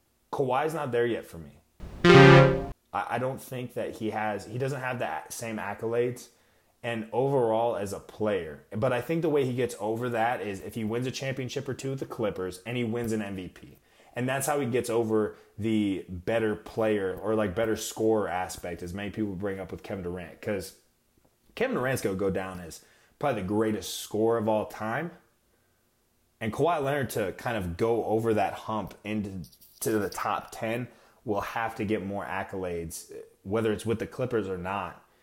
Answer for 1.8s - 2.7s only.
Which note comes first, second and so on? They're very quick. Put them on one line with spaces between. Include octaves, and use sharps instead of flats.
F3 G3 C#3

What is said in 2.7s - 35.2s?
I, I don't think that he has, he doesn't have the same accolades and overall as a player. But I think the way he gets over that is if he wins a championship or two with the Clippers and he wins an MVP. And that's how he gets over the better player or like better scorer aspect, as many people bring up with Kevin Durant. Because Kevin Durant's going to go down as probably the greatest scorer of all time. And Kawhi Leonard to kind of go over that hump into to the top 10 will have to get more accolades, whether it's with the Clippers or not